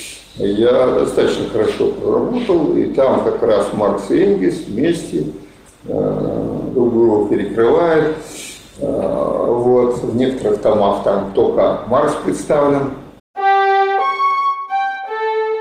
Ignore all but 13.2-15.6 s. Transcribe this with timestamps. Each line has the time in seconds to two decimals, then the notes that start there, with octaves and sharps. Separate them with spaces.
13.38 G4
14.01 C#6
14.70 G5
15.06 A4